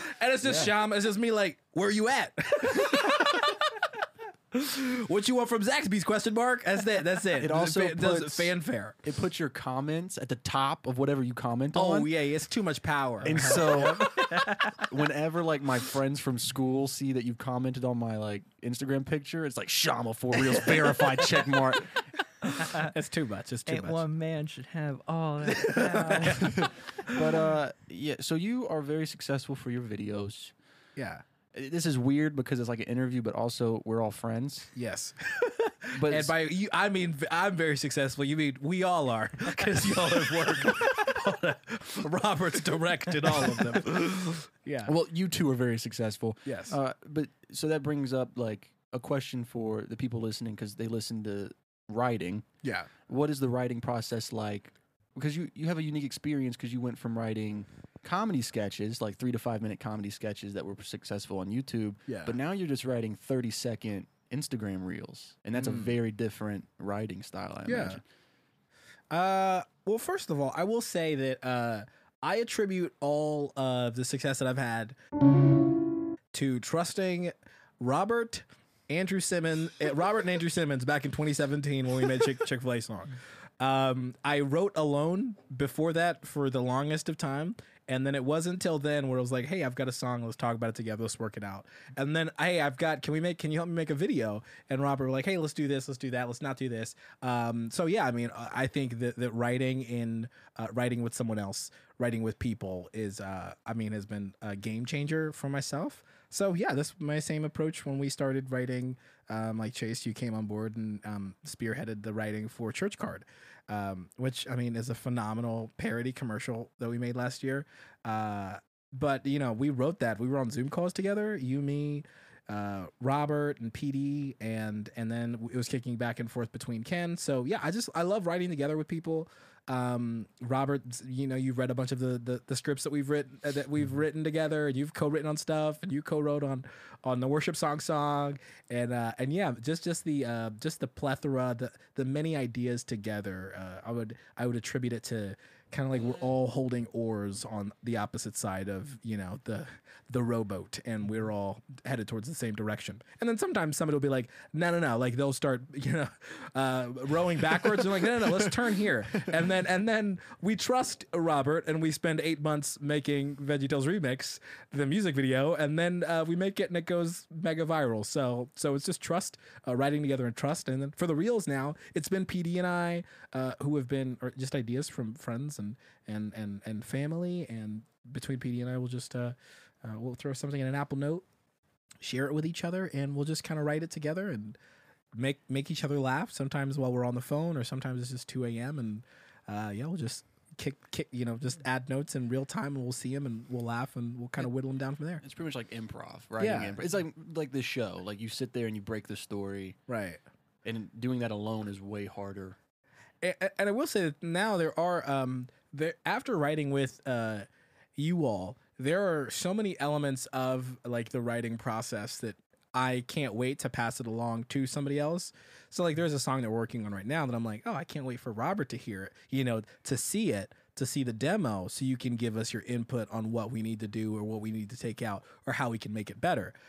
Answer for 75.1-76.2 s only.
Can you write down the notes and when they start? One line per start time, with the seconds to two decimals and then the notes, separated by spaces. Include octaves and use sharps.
75.12 D4
75.20 C#3 C#4
75.33 F4
75.42 E4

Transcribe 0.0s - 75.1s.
and it's just Shama. It's just me. Like, where are you at? What you want from Zaxby's? Question mark. That's it. That's it. It also Fan- does puts- fanfare. it puts your comments at the top of whatever you comment Oh on. Oh yeah, it's too much power. And so, whenever like my friends from school see that you've commented on my like Instagram picture, it's like Shama for reals verified check mark. it's too much. It's too Ain't much. one man should have all that. power. But uh, yeah. So you are very successful for your videos. Yeah. This is weird because it's like an interview, but also we're all friends. Yes. But And by you, I mean I'm very successful. You mean we all are because y'all have worked. Robert's directed all of them. Yeah. Well, you two are very successful. Yes. Uh, but so that brings up like a question for the people listening because they listen to writing. yeah. What is the writing process like? Because you you have a unique experience because you went from writing comedy sketches, like three to five minute comedy sketches that were successful on YouTube. Yeah. But now you're just writing thirty second Instagram reels, and that's a very different writing style. I Mm. Yeah. imagine. Uh, well, first of all, I will say that uh, I attribute all of the success that I've had